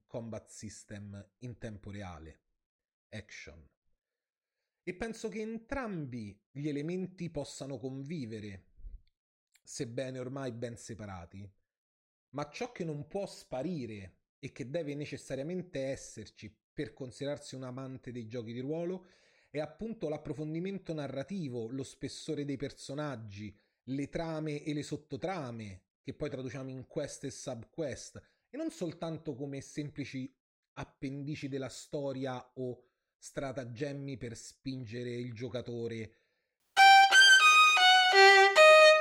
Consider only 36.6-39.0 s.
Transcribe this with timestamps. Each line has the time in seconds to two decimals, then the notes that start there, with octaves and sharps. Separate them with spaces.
36.77 G5
37.13 G6
37.42 D#6
37.79 F#5
38.15 G4
38.56 D#5